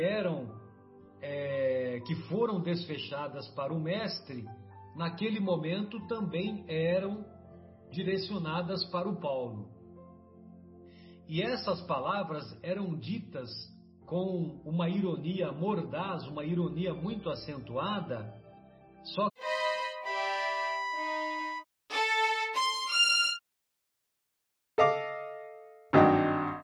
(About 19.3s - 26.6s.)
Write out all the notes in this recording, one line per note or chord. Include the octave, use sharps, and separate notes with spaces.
C5 D#5 B5
G4 D5 E5 B5
D#4
A4
C6
F6
A4 D#5 F5 D6
G#1 G2 F#3 D#4 G5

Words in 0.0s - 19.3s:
eram é, que foram desfechadas para o mestre, naquele momento também eram direcionadas para o Paulo. E essas palavras eram ditas com uma ironia mordaz, uma ironia muito acentuada, só